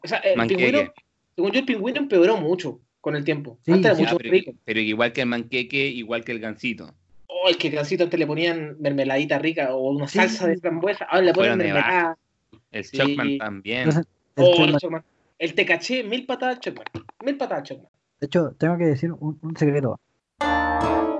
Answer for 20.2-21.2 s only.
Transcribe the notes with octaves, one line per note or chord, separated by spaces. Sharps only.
D#2 D4
C#4 D#4 E4 A4 D5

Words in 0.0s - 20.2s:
O sea, el Manqueque. pingüino, según yo, el pingüino empeoró mucho con el tiempo. Sí, Antes era mucho pero, rico. pero igual que el manqueque, igual que el gansito. Oh, el que cancito antes le ponían mermeladita rica o una Sí. salsa de frambuesa. Ahora le ponen mermelada. El Sí. Chocman también. Entonces, el Oh, el Chocman. El te caché, mil patadas Chocman. Mil patadas Chocman. de hecho, tengo que decir un, un secreto.